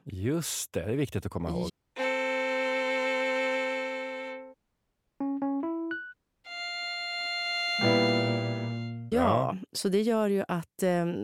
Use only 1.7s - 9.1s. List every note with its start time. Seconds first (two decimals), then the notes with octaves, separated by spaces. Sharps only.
1.95 C4 A4
5.20 C#4
5.42 C#4
5.63 E4
5.91 F#6
6.48 F5
7.81 A#2 G3 B3 E4